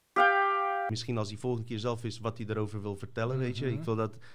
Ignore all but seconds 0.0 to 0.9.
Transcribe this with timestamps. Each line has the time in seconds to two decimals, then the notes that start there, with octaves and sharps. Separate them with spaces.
0.16 G4 F5 G5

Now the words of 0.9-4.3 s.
Misschien als hij volgende keer zelf is wat hij erover wil vertellen, weet je. Mhm. Ik wil dat